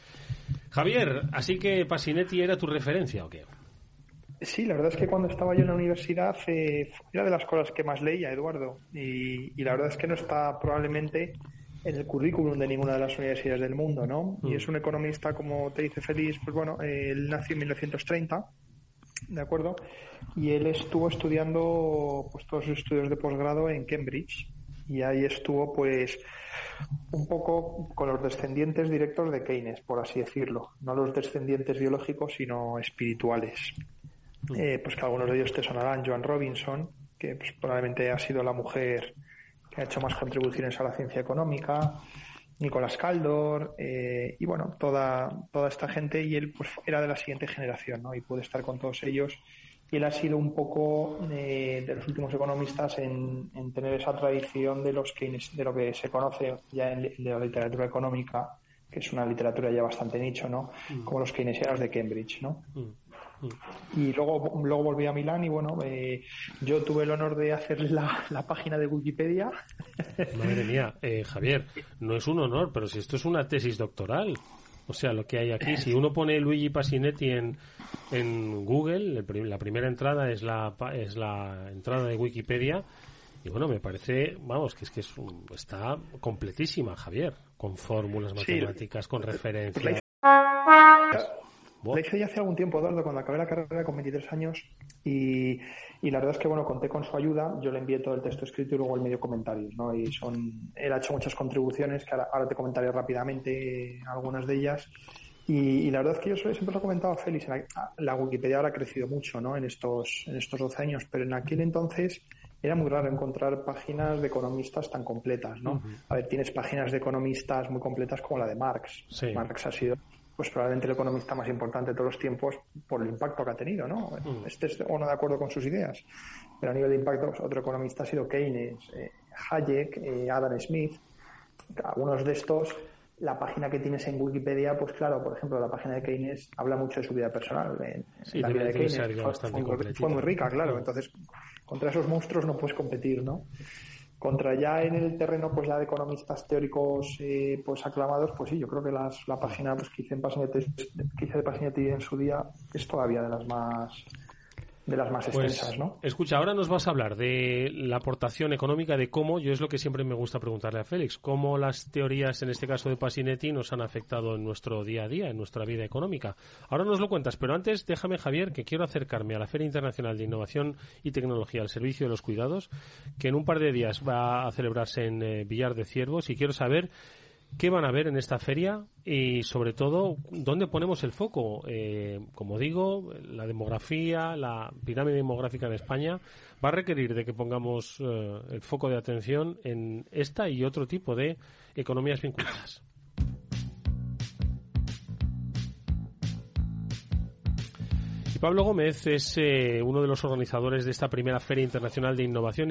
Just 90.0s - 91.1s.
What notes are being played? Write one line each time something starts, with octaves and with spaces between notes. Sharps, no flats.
C#4
D#4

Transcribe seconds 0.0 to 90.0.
Javier, así que Pasinetti era tu referencia, ¿o qué? Sí, la verdad es que cuando estaba yo en la universidad eh, era de las cosas que más leía, Eduardo. Y, la verdad es que no está probablemente en el currículum de ninguna de las universidades del mundo, ¿no? Y mm. es un economista, como te dice Félix, pues bueno, él nació en 1930, ¿de acuerdo? Y él estuvo estudiando pues todos sus estudios de posgrado en Cambridge. Y ahí estuvo, pues, un poco con los descendientes directos de Keynes, por así decirlo. No los descendientes biológicos, sino espirituales. Eh, pues que algunos de ellos te sonarán, Joan Robinson, que pues, probablemente ha sido la mujer que ha hecho más contribuciones a la ciencia económica, Nicolás Caldor, eh, y bueno, toda, toda esta gente, y él pues era de la siguiente generación, ¿no? Y puede estar con todos ellos. Y él ha sido un poco eh, de los últimos economistas en, tener esa tradición de los que de lo que se conoce ya en, la literatura económica, que es una literatura ya bastante nicho, ¿no? Mm. Como los keynesianos de Cambridge, ¿no? Mm. Y luego, luego volví a Milán y bueno, eh, yo tuve el honor de hacer la, página de Wikipedia. Madre mía, eh, Javier, no es un honor, pero si esto es una tesis doctoral. O sea, lo que hay aquí, si uno pone Luigi Pasinetti en, en Google, la primera entrada es la, es la entrada de Wikipedia. Y bueno, me parece, vamos, que es que es está completísima, Javier, con fórmulas matemáticas, con referencias.